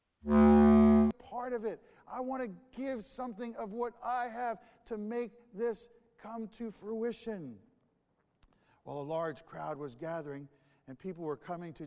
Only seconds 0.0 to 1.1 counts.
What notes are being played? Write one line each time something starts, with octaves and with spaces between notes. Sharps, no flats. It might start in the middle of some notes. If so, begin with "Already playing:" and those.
D2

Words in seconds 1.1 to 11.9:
part of it. I want to give something of what I have to make this come to fruition. While a large crowd was gathering and people were coming to